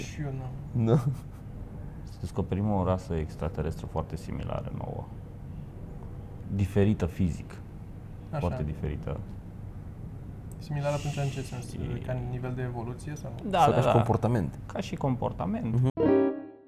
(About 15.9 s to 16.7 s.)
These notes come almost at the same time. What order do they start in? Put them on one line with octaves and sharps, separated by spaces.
E4 A#4 D#4 C#4 G4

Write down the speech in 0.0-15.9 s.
Și eu nu. Da. să descoperim o rasă extraterestră foarte similară nouă. Diferită fizic, Așa. foarte diferită. Similar atunci în ce sens? Și- Ca nivel de evoluție sau nu? Da, Sau da, ca și da. comportament. ca și comportament, Mhm.